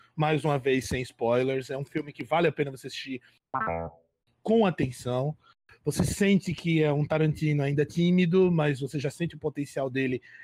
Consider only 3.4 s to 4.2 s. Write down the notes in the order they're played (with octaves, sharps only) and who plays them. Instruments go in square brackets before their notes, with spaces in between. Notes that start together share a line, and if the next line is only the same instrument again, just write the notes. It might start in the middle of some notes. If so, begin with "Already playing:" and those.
[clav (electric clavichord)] C3
A3
E2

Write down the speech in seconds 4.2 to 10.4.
com atenção. Você sente que é um Tarantino ainda tímido, mas você já sente o potencial dele